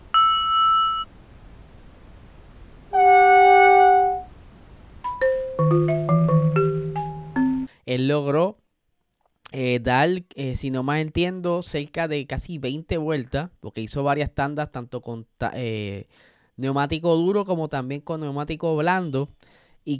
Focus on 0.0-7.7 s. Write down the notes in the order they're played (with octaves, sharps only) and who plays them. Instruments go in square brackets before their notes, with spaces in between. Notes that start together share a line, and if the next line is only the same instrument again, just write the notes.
[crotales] E6
[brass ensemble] G4 F#5
[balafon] B5
C5
D#3
F4
E5
E3
D#3
G4
G#5
C4